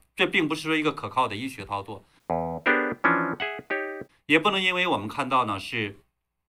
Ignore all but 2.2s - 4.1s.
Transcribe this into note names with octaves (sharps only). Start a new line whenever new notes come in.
E2
B3 D4 G4 G#4 A#4 C5
E3 F3 C#4 D4
G#4 E5 F#5
D#4 G4 C#5